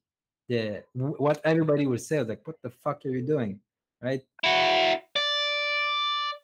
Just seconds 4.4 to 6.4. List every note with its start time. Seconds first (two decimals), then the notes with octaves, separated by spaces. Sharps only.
4.44 E4 F#4
5.16 D5